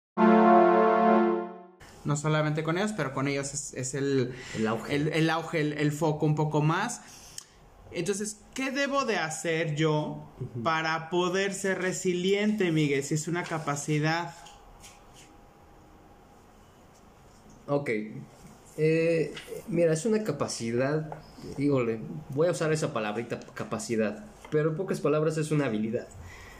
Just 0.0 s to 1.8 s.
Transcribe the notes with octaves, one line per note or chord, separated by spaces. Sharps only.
F#3 A3 F4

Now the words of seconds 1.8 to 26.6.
no solamente con ellos, pero con ellos es, el, el auge, el, auge el, foco un poco más. Entonces, ¿qué debo de hacer yo para poder ser resiliente, Miguel? Si es una capacidad. Ok. Eh, mira, es una capacidad, dígole, voy a usar esa palabrita capacidad, pero en pocas palabras es una habilidad.